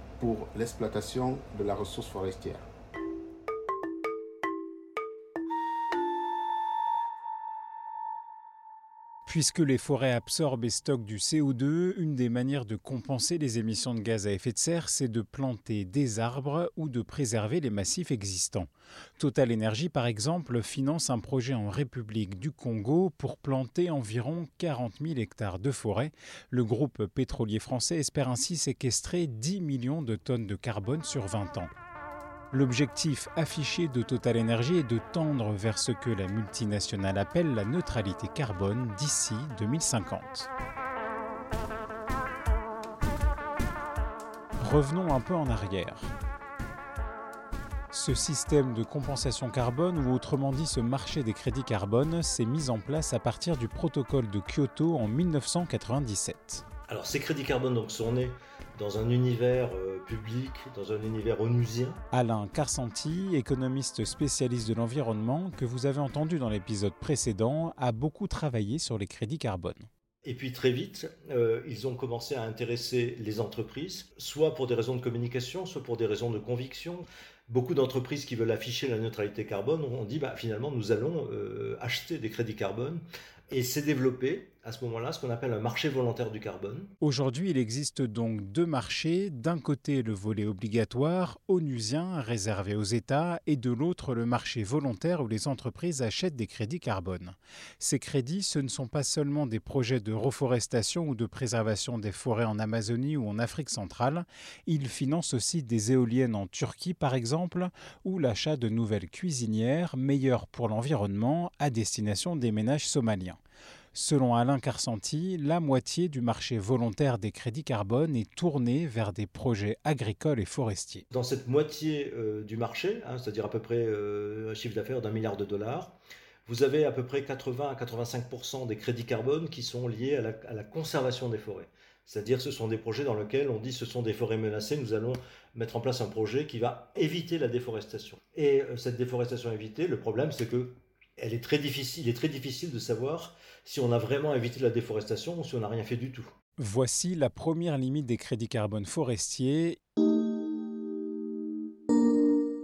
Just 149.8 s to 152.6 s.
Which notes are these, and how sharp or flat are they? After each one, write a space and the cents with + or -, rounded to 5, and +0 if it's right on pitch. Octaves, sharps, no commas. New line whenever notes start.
A3 +35 D#4 +5 G4 -5
A#3 +15 D4 +0 A#4 +0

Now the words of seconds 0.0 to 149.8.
pour l'exploitation de la ressource forestière. Puisque les forêts absorbent et stockent du CO2, une des manières de compenser les émissions de gaz à effet de serre, c'est de planter des arbres ou de préserver les massifs existants. Total Energy, par exemple, finance un projet en République du Congo pour planter environ 40 000 hectares de forêt. Le groupe pétrolier français espère ainsi séquestrer 10 millions de tonnes de carbone sur 20 ans. L'objectif affiché de Total Energy est de tendre vers ce que la multinationale appelle la neutralité carbone d'ici 2050. Revenons un peu en arrière. Ce système de compensation carbone, ou autrement dit ce marché des crédits carbone, s'est mis en place à partir du protocole de Kyoto en 1997. Alors ces crédits carbone donc, sont nés dans un univers euh, public, dans un univers onusien. Alain Carsanti, économiste spécialiste de l'environnement, que vous avez entendu dans l'épisode précédent, a beaucoup travaillé sur les crédits carbone. Et puis très vite, euh, ils ont commencé à intéresser les entreprises, soit pour des raisons de communication, soit pour des raisons de conviction. beaucoup d'entreprises qui veulent afficher la neutralité carbone ont dit bah, finalement nous allons euh, acheter des crédits carbone et s'est développé à ce moment-là ce qu'on appelle un marché volontaire du carbone. Aujourd'hui, il existe donc deux marchés. D'un côté, le volet obligatoire, onusien, réservé aux États, et de l'autre, le marché volontaire où les entreprises achètent des crédits carbone. Ces crédits, ce ne sont pas seulement des projets de reforestation ou de préservation des forêts en Amazonie ou en Afrique centrale, ils financent aussi des éoliennes en Turquie, par exemple, ou l'achat de nouvelles cuisinières meilleures pour l'environnement à destination des ménages somaliens. Selon Alain Carsanti, la moitié du marché volontaire des crédits carbone est tournée vers des projets agricoles et forestiers. Dans cette moitié euh, du marché, hein, c'est-à-dire à peu près euh, un chiffre d'affaires d'un milliard de dollars, vous avez à peu près 80 à 85% des crédits carbone qui sont liés à la, à la conservation des forêts. C'est-à-dire ce sont des projets dans lesquels on dit ce sont des forêts menacées, nous allons mettre en place un projet qui va éviter la déforestation. Et euh, cette déforestation évitée, le problème c'est que elle est très difficile, il est très difficile de savoir si on a vraiment évité la déforestation ou si on n'a rien fait du tout. Voici la première limite des crédits carbone forestiers.